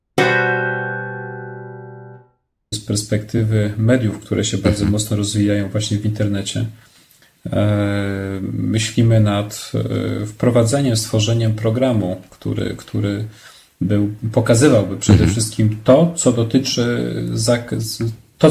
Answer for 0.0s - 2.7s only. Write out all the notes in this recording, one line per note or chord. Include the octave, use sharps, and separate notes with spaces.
B2 G3 F#4 B4 C5 F#5